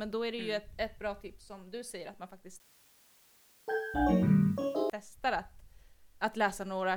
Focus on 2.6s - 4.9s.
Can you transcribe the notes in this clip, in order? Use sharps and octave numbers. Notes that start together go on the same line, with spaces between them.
A4 G5 G6 G#6
A#1 D4 F#5 G#5 G6
F#3 A#3 D#4 C#5
G2 B2 D#3 G3 A3
C#4 C#5
D#4 G4 G#4 C5 D#5 E5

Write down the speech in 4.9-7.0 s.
testar att att läsa några